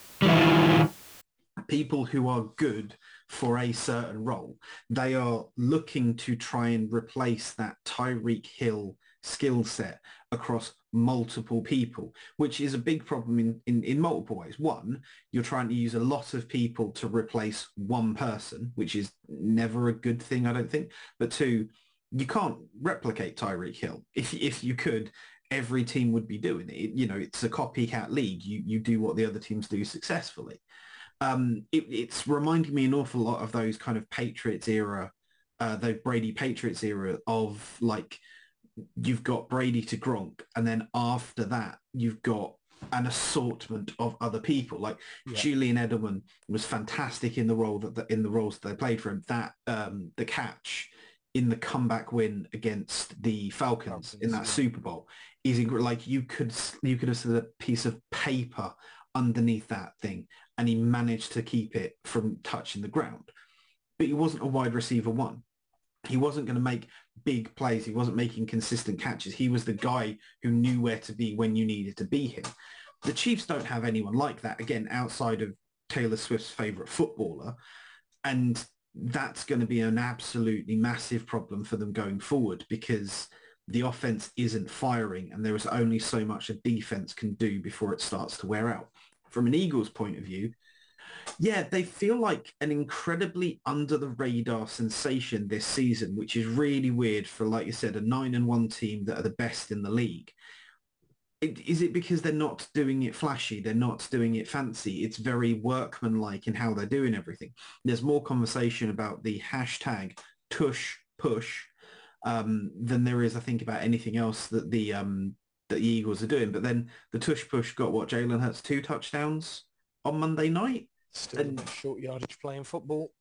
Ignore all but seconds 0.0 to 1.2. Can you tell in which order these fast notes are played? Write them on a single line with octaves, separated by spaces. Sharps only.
G3 E3 E4 D#3 F4